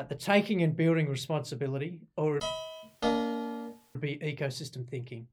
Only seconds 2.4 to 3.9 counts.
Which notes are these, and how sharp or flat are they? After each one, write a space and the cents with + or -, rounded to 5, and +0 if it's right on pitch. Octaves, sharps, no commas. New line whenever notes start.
D#5 +45 B5 +5
A#3 +0 D4 -35 D#5 -10